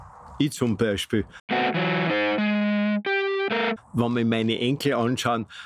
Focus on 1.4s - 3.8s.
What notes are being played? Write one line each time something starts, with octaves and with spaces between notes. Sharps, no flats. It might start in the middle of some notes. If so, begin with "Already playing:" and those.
A3 B3 C4 F#4
E3 F#3
D#4 C5
G#3
G4
A3 A#4